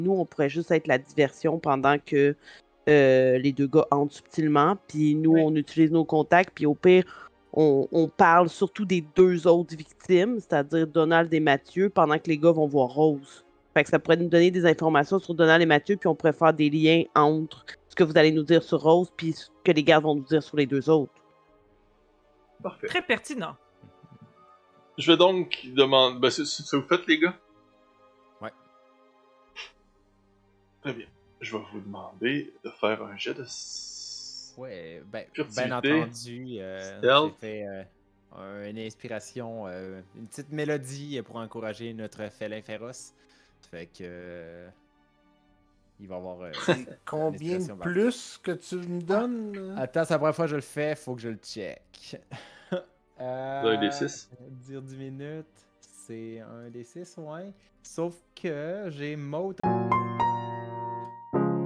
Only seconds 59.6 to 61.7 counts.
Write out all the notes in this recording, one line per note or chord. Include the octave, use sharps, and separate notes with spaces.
A#2 F#3 G#5
C6
A#5
C#3 F3 G#3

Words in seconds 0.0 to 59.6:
nous, on pourrait juste être la diversion pendant que euh, les deux gars entrent subtilement, puis nous, Oui. on utilise nos contacts, puis au pire, on, on parle surtout des deux autres victimes, c'est-à-dire Donald et Mathieu, pendant que les gars vont voir Rose. Fait que ça pourrait nous donner des informations sur Donald et Mathieu, puis on pourrait faire des liens entre ce que vous allez nous dire sur Rose, puis ce que les gardes vont nous dire sur les deux autres. parfait. Très pertinent. Je vais donc demander. Ben, c'est c'est ce que vous faites, les gars? Ouais. Très bien. Je vais vous demander de faire un jet de. Ouais, ben, bien entendu, euh, j'ai fait euh, une inspiration, euh, une petite mélodie pour encourager notre félin féroce. Fait que. euh, il va y avoir. euh, C'est combien de plus que tu me donnes Attends, c'est la première fois que je le fais, faut que je le check. euh, des six? Dire 10 minutes, c'est un des 6, ouais. Sauf que j'ai Mode